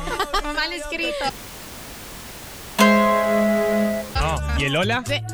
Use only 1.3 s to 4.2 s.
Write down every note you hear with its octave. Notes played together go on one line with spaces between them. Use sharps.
G#3 C5 C#5 E5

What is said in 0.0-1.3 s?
Mal escrito.